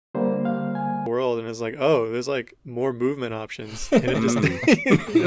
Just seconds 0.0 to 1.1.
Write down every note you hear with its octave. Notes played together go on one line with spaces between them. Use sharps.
D3 G3 A#3 C5
F5
G#5